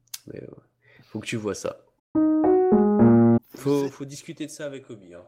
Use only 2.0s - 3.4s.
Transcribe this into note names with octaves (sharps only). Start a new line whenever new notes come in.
D#4
F#4
G#3
A#2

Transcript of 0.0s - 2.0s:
Mais euh, faut que tu vois ça.